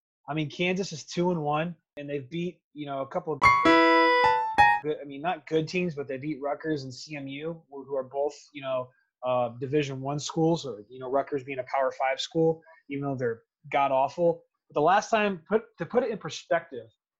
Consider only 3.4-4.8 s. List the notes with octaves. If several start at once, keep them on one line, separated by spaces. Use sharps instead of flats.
B5 C#6 C7
E4 B4
A5
G#5 A#5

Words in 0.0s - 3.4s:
I mean, Kansas is two and one, and they've beat you know a couple of